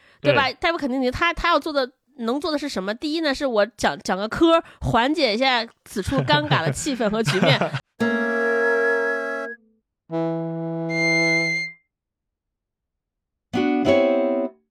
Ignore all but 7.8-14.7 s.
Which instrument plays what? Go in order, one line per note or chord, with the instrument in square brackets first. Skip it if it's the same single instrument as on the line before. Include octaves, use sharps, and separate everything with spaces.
[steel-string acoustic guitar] A#3 [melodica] C#4 E5 [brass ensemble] A#4 [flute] G#6
[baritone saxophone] E3
[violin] C7
[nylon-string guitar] B3 D4 F#4
B3 C4 E4 G4 G#4 C#5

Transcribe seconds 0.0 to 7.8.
对吧？大夫肯定急，他他要做的。能做的是什么？第一呢，是我讲讲个嗑，缓解一下此处尴尬的气氛和局面。